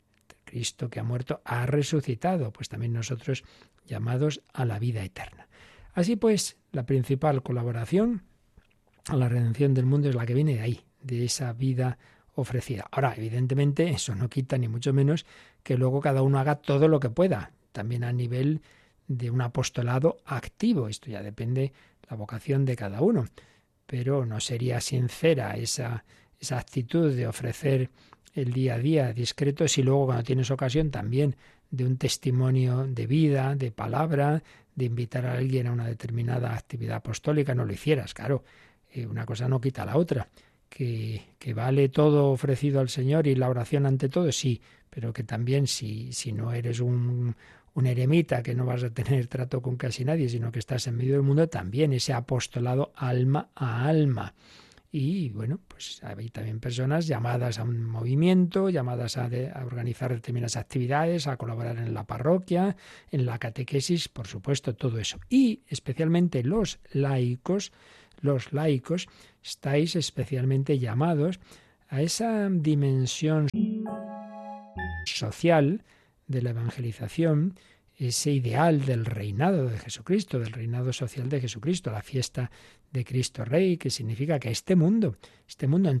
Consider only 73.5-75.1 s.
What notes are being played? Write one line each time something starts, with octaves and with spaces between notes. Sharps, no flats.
F#3 G3 A3
G#3 C#5 E5 G#5
E2 F#3 G#5 A6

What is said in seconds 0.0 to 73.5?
Cristo que ha muerto ha resucitado, pues también nosotros llamados a la vida eterna. Así pues, la principal colaboración a la redención del mundo es la que viene de ahí, de esa vida ofrecida. Ahora, evidentemente, eso no quita ni mucho menos que luego cada uno haga todo lo que pueda, también a nivel de un apostolado activo. Esto ya depende la vocación de cada uno. Pero no sería sincera esa, esa actitud de ofrecer el día a día discreto si luego cuando tienes ocasión también de un testimonio de vida, de palabra, de invitar a alguien a una determinada actividad apostólica, no lo hicieras, claro. Eh, una cosa no quita la otra. Que, vale todo ofrecido al Señor y la oración ante todo, sí, pero que también si, si no eres un, un eremita, que no vas a tener trato con casi nadie, sino que estás en medio del mundo, también ese apostolado alma a alma. Y bueno, pues hay también personas llamadas a un movimiento, llamadas a, a, organizar determinadas actividades, a colaborar en la parroquia, en la catequesis, por supuesto, todo eso. Y especialmente los laicos, los laicos, estáis especialmente llamados a esa dimensión